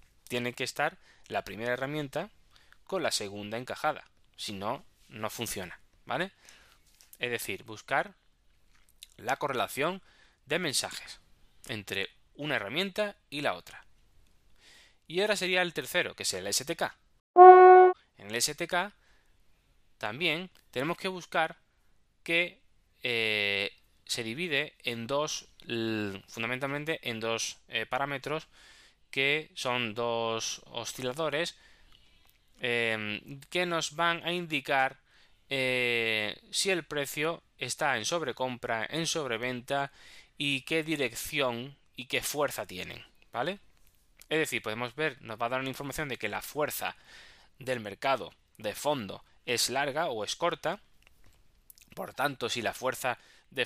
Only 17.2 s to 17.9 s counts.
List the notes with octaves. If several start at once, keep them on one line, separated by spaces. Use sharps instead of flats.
F#4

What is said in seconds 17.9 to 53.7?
En el STK también tenemos que buscar que eh, se divide en dos, fundamentalmente en dos eh, parámetros que son dos osciladores em, que nos van a indicar eh, si el precio está en sobrecompra, en sobreventa y qué dirección y qué fuerza tienen, ¿vale? Es decir, podemos ver, nos va a dar una información de que la fuerza del mercado de fondo es larga o es corta. Por tanto, si la fuerza de